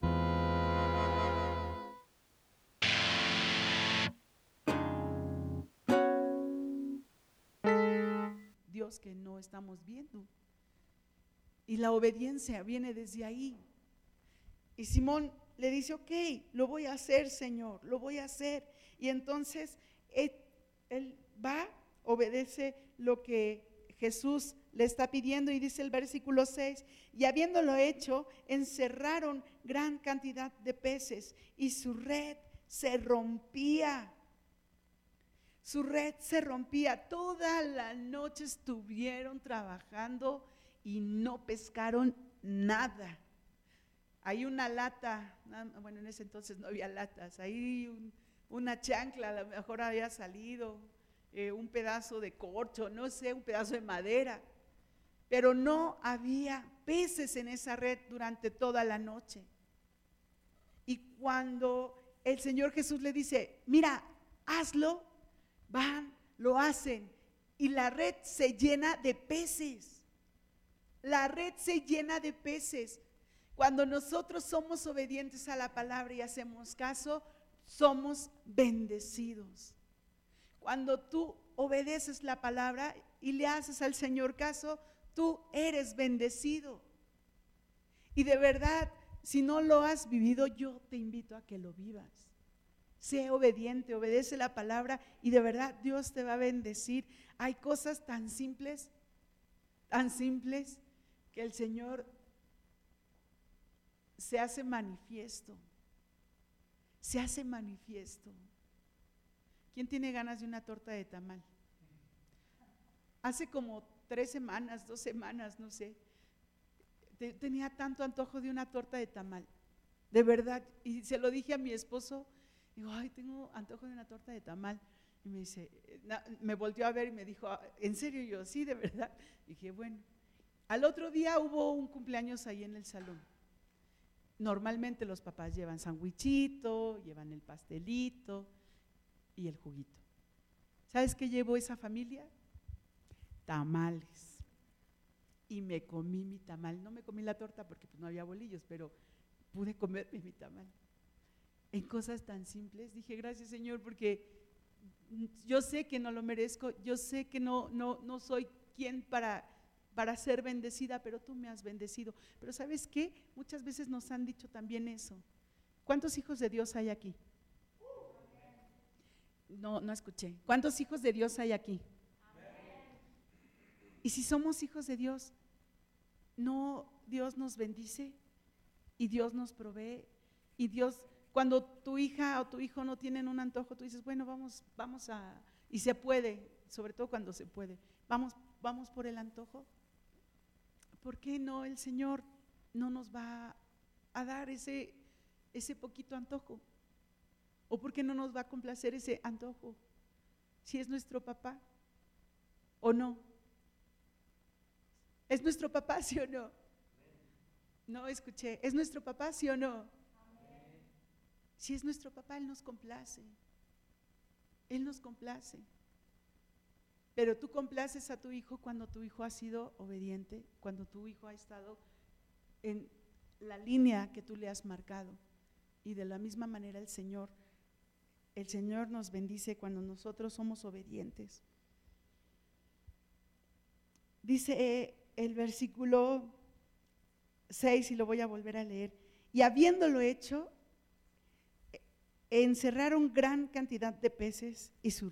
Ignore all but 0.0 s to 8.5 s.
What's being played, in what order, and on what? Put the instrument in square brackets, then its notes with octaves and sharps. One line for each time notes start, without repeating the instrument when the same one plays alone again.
[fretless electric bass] E2 [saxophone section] G#3 C4 F4 [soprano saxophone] B4
[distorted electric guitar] F2 A2
[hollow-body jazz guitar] F2 C#3 G#3 D4 D#4
B3 C#4 F#4 C#5 F#5
[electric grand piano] G#3 A4 B6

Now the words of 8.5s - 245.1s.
Dios que no estamos viendo. Y la obediencia viene desde ahí. Y Simón le dice, ok, lo voy a hacer, Señor, lo voy a hacer. Y entonces él, va, obedece lo que Jesús le está pidiendo y dice el versículo 6, y habiéndolo hecho, encerraron gran cantidad de peces y su red se rompía. Su red se rompía. Toda la noche estuvieron trabajando y no pescaron nada. Hay una lata, bueno, en ese entonces no había latas, hay una chancla, a lo mejor había salido, eh, un pedazo de corcho, no sé, un pedazo de madera, pero no había peces en esa red durante toda la noche. Y cuando el Señor Jesús le dice, mira, hazlo, van, lo hacen, y la red se llena de peces. La red se llena de peces. Cuando nosotros somos obedientes a la palabra y hacemos caso, somos bendecidos. Cuando tú obedeces la palabra y le haces al Señor caso, tú eres bendecido. Y de verdad, si no lo has vivido, yo te invito a que lo vivas. Sé obediente, obedece la palabra y de verdad Dios te va a bendecir. Hay cosas tan simples, tan simples, que el Señor se hace manifiesto. Se hace manifiesto. ¿Quién tiene ganas de una torta de tamal? Hace como tres semanas, dos semanas, no sé, tenía tanto antojo de una torta de tamal. De verdad. Y se lo dije a mi esposo. Digo, ay, tengo antojo de una torta de tamal. Y me dice, me volvió a ver y me dijo, ¿en serio? yo, sí, de verdad. dije, bueno. Al otro día hubo un cumpleaños ahí en el salón. Normalmente los papás llevan sandwichito, llevan el pastelito y el juguito. ¿Sabes qué llevó esa familia? Tamales. Y me comí mi tamal. No me comí la torta porque pues, no había bolillos, pero pude comerme mi tamal. En cosas tan simples dije, gracias Señor, porque yo sé que no lo merezco, yo sé que no, no, no soy quien para para ser bendecida, pero tú me has bendecido. Pero ¿sabes qué? Muchas veces nos han dicho también eso. ¿Cuántos hijos de Dios hay aquí? No, no escuché. ¿Cuántos hijos de Dios hay aquí? Y si somos hijos de Dios, no Dios nos bendice y Dios nos provee y Dios cuando tu hija o tu hijo no tienen un antojo, tú dices, bueno, vamos vamos a y se puede, sobre todo cuando se puede. Vamos vamos por el antojo ¿por qué no el Señor no nos va a dar ese, ese poquito antojo? ¿O por qué no nos va a complacer ese antojo? Si es nuestro papá o no. ¿Es nuestro papá, sí o no? No escuché. ¿Es nuestro papá, sí o no? Si es nuestro papá, Él nos complace. Él nos complace. Pero tú complaces a tu hijo cuando tu hijo ha sido obediente, cuando tu hijo ha estado en la línea que tú le has marcado. Y de la misma manera el Señor, el Señor nos bendice cuando nosotros somos obedientes. Dice el versículo 6, y lo voy a volver a leer, y habiéndolo hecho, encerraron gran cantidad de peces y su